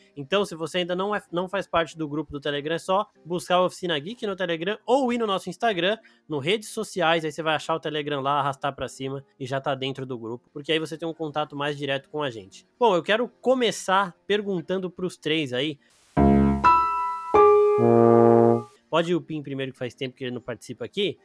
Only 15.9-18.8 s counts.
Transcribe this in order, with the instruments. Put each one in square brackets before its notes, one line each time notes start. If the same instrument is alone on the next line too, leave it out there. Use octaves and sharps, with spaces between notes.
[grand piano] C#2
B5 E6
G#4 D6
[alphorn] A#2